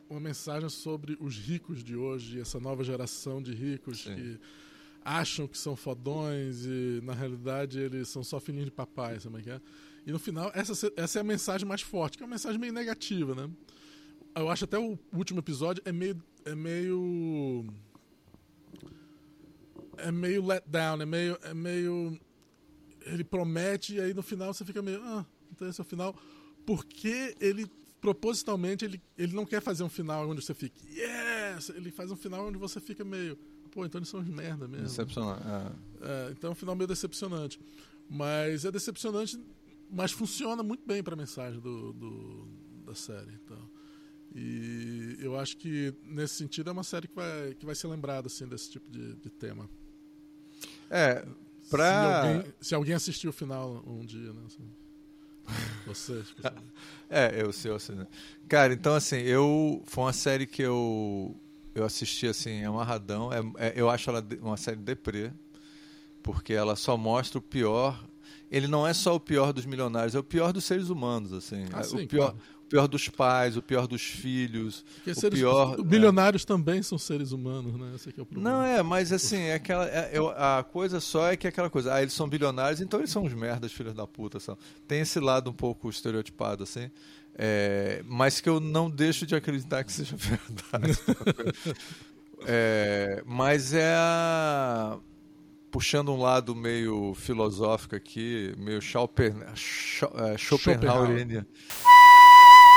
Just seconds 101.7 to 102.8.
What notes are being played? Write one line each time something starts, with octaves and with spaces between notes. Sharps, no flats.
B5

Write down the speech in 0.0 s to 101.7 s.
uma mensagem sobre os ricos de hoje, essa nova geração de ricos Sim. que acham que são fodões e na realidade eles são só filhinhos de papai, sabe o que é? E no final, essa, essa é a mensagem mais forte, que é uma mensagem meio negativa, né? Eu acho até o último episódio é meio. É meio. É meio let down, é meio. É meio ele promete e aí no final você fica meio. Ah, então esse é o final. Porque ele, propositalmente, ele, ele não quer fazer um final onde você fique. Yes! Ele faz um final onde você fica meio. Pô, então eles são uns merda mesmo. Decepcionante. É. É, então é um final meio decepcionante. Mas é decepcionante mas funciona muito bem para a mensagem do, do, da série. Então. E eu acho que, nesse sentido, é uma série que vai, que vai ser lembrada assim, desse tipo de, de tema. É, pra... Se alguém, se alguém assistiu o final um dia, né? Assim, você. é, eu sei, eu sei. Né? Cara, então assim, eu. Foi uma série que eu. Eu assisti assim, amarradão. É, é, eu acho ela uma série deprê, porque ela só mostra o pior ele não é só o pior dos milionários, é o pior dos seres humanos, assim. Ah, é sim, o, pior, claro. o pior dos pais, o pior dos filhos, Porque o seres, pior... Bilionários é... também são seres humanos, né? Esse é o problema. Não, é, mas assim, é aquela, é, a coisa só é que é aquela coisa, ah, eles são bilionários, então eles são uns merdas, filhos da puta, são. Tem esse lado um pouco estereotipado, assim, é, mas que eu não deixo de acreditar que seja verdade. é, mas é a puxando um lado meio filosófico aqui, meio Schopenhauer, Schopenhaueriano.